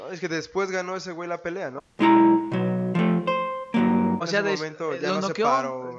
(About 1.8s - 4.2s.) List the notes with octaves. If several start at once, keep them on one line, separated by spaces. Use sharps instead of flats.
B1 G#3 E4 A#5
B2 F#3
F3 A3
C5
G2 F#3 A#3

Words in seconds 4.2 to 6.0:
o en sea, ese des- momento eh, ya lo no se paró.